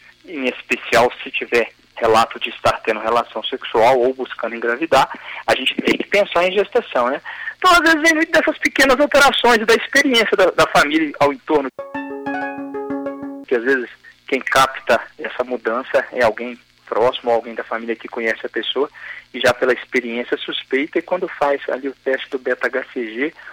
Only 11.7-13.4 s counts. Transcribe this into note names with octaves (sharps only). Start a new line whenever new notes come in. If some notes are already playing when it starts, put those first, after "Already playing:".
C#5
C#4 A5
G#4
C#4 G#5
F#5
C#5 G#5
C#4
G#4
C#4
C#5
C#4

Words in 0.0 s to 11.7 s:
em especial se tiver relato de estar tendo relação sexual ou buscando engravidar, a gente tem que pensar em gestação, né? Então, às vezes, vem muito dessas pequenas alterações da experiência da, da família ao entorno,